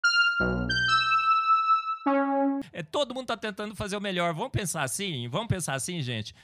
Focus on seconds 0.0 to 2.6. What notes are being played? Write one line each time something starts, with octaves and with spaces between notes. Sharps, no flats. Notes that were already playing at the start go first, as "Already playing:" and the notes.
F6
B1
G6
E6
C#4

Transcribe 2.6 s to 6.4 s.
é, todo mundo está tentando fazer o melhor. Vamos pensar assim? Vamos pensar assim, gente.